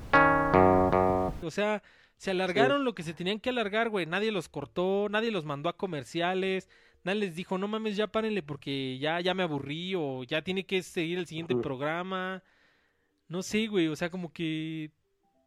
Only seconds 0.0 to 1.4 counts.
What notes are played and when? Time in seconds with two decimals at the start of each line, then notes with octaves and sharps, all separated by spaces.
0.13 D#3 C#4
0.54 F#2
0.92 F#2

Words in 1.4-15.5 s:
O sea, se alargaron lo que se tenían que alargar, güey. Nadie los cortó, nadie los mandó a comerciales, nadie les dijo, no mames, ya párenle porque ya, ya me aburrí o ya tiene que seguir el siguiente programa. No sé, güey, o sea, como que...